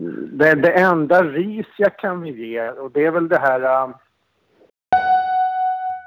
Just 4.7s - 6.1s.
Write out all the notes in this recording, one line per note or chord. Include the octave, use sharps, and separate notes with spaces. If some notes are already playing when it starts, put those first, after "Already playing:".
F#5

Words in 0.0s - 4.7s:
det, det enda ris jag kan ge och det är väl det här